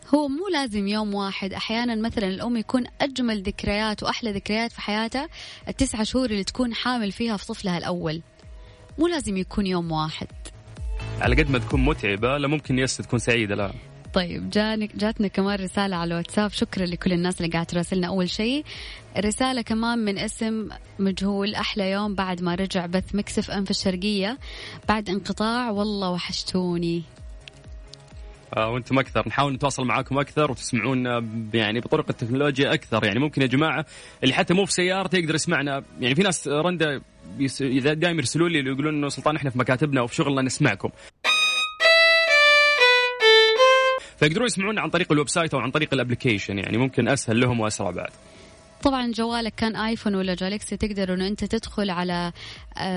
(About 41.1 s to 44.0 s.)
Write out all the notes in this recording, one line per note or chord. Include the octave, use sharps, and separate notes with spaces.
D#6
E5
D5
B4
A4
C5